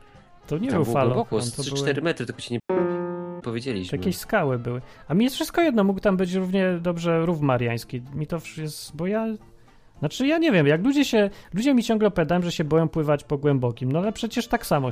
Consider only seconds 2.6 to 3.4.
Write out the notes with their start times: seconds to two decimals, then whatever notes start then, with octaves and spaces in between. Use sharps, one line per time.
2.69 F#3
2.77 F3